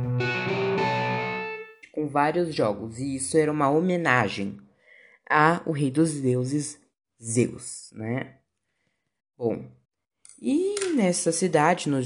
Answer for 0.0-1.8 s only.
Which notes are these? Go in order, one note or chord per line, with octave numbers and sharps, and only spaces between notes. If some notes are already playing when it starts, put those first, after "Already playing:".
Already playing: B2
F#4
F#3
G4
B2 A4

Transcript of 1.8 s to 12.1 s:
com vários jogos, e isso era uma homenagem a o rei dos deuses Zeus, né? Bom, e nessa cidade, nos